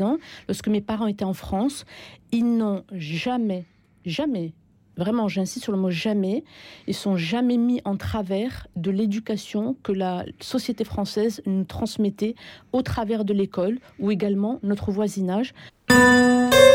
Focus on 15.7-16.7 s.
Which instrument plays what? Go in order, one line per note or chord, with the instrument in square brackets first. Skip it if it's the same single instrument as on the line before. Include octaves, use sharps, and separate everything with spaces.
[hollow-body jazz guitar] B3 [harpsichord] B5 [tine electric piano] A6
[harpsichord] C5 [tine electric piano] C#5